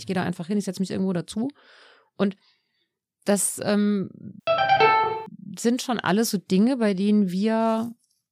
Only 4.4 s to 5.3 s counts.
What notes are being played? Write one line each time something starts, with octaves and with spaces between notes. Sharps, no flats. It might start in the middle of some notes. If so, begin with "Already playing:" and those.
E5
G5
G5
A4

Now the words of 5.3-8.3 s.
sind schon alles so Dinge, bei denen wir